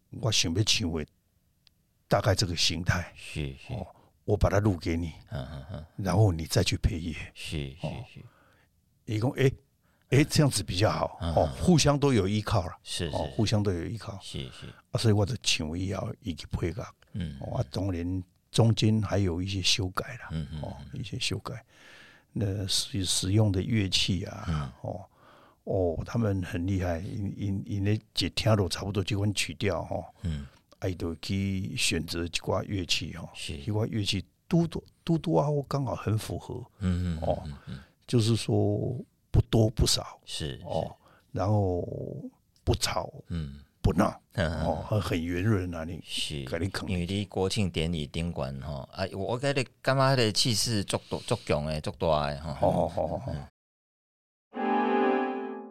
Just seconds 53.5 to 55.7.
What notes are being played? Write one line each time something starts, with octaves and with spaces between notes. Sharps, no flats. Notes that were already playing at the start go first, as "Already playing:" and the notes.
A3 B3 C4 D4 G4 G#5